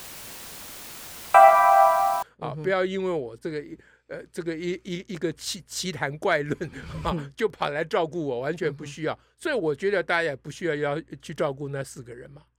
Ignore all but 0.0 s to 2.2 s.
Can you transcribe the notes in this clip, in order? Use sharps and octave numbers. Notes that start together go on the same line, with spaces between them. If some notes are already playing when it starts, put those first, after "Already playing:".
E5 F5 G5 B5 D6 E6